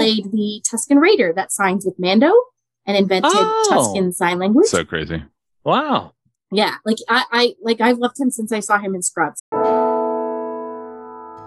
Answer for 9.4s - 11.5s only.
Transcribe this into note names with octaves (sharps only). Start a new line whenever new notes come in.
B3 E4 A4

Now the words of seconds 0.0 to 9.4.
played the Tusken Raider that signs with Mando and invented Oh. Tusken Sign Language. So crazy. Wow. Yeah, like I, I like I've loved him since I saw him in Scrubs.